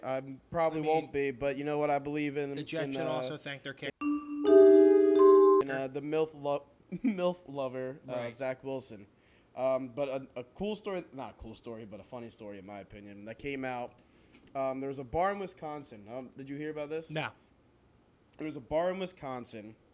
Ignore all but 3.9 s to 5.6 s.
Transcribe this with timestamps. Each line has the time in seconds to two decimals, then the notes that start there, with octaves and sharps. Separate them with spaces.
4.01 D4
4.45 D#4 G4 G#4 E5
5.15 G4 C6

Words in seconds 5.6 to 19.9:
in uh, the milf lo- milf lover uh, Right. Zach Wilson. Um, but a, a cool story, not a cool story, but a funny story in my opinion that came out. Um, there was a bar in Wisconsin. Um, did you hear about this? no. There was a bar in Wisconsin